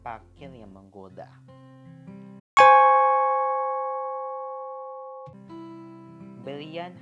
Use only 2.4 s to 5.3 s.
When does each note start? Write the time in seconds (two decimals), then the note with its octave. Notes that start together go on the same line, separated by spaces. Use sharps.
2.57 C5 G#5 C#6